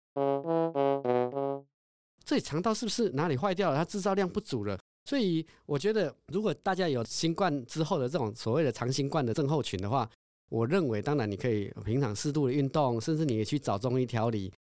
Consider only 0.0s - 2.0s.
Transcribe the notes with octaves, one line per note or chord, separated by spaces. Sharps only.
C#3
E3
C#3
B2
C#3